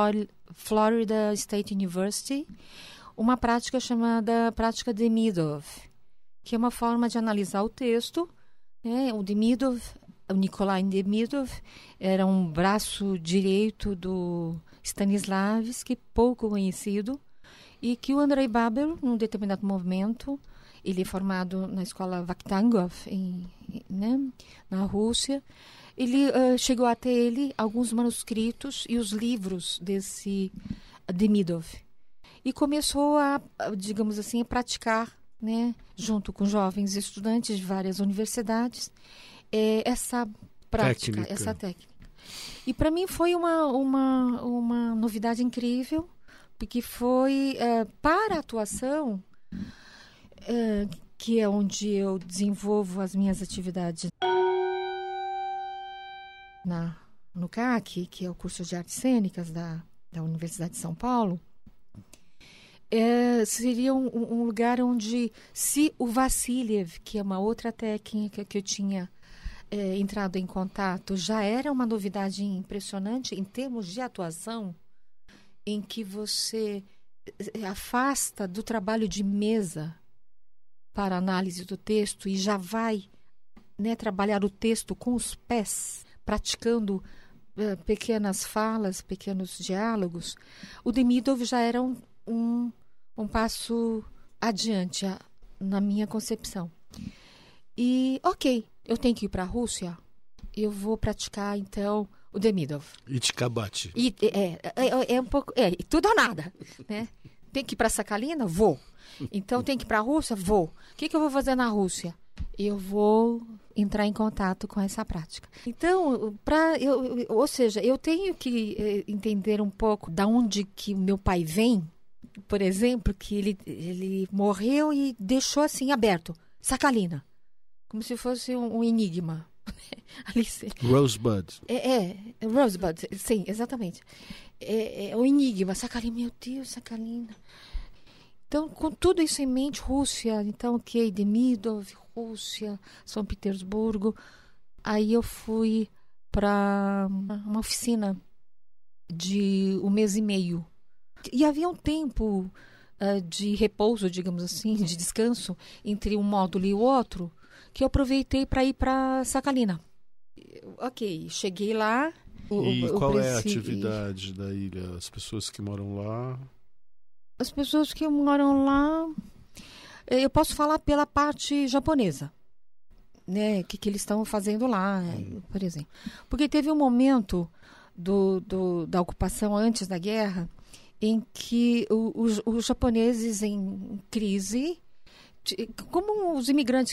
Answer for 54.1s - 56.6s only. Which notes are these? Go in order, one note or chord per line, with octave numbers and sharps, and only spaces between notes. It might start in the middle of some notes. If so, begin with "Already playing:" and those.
F#4 F#5 G5 A#5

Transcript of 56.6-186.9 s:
na, no CAC, que é o curso de artes cênicas da, da Universidade de São Paulo, é, seria um, um, lugar onde, se o Vassiliev, que é uma outra técnica que eu tinha é, entrado em contato, já era uma novidade impressionante em termos de atuação, em que você é, afasta do trabalho de mesa para análise do texto e já vai né, trabalhar o texto com os pés, praticando uh, pequenas falas, pequenos diálogos, o Demidov já era um, um, um passo adiante a, na minha concepção. E, ok, eu tenho que ir para a Rússia, eu vou praticar então o Demidov. Itkabate. E, é, é, é, é, um pouco. É, tudo ou nada. Né? Tem que ir para Sakhalina? Vou. Então tem que ir para a Rússia? Vou. O que, que eu vou fazer na Rússia? Eu vou entrar em contato com essa prática. Então, para eu, ou seja, eu tenho que eh, entender um pouco da onde que meu pai vem, por exemplo, que ele, ele morreu e deixou assim aberto, Sakhalina, como se fosse um, um enigma. Alice. Rosebud. É, é, Rosebud, sim, exatamente. É, é um enigma. Sakhalina, meu Deus, Sakhalina. Então, com tudo isso em mente, Rússia, então, ok, Demidov, Rússia, São Petersburgo. Aí eu fui para uma oficina de um mês e meio. E havia um tempo uh, de repouso, digamos assim, de descanso entre um módulo e o outro, que eu aproveitei para ir para Sakhalina. Ok, cheguei lá. O, e o, qual é a atividade da ilha? As pessoas que moram lá? As pessoas que moram lá. Eh, eu posso falar pela parte japonesa. Né, que, que eles estão fazendo lá, hum. por exemplo. Porque teve um momento do, do, da ocupação antes da guerra em que os, os japoneses em crise, como os imigrantes